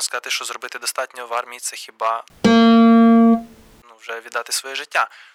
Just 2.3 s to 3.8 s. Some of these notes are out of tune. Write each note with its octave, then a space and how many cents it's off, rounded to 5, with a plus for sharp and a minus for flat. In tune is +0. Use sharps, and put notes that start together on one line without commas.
A#3 -30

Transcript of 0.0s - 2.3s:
сказати, що зробити достатньо в армії це хіба